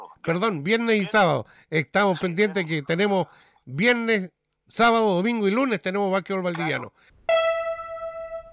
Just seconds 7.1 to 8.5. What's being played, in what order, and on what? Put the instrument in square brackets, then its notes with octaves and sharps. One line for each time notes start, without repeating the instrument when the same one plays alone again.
[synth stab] E5